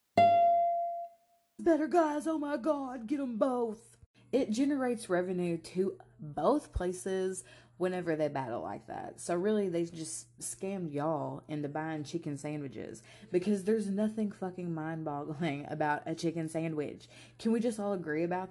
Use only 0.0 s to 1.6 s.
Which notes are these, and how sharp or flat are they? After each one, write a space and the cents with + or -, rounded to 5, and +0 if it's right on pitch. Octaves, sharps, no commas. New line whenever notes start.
F5 -25